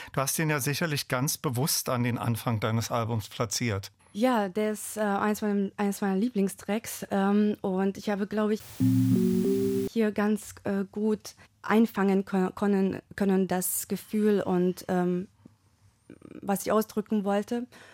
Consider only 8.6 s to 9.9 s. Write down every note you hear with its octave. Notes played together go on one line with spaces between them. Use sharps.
A#2 F#3 C4
F#3 A#3 F#4
G3 C4 G4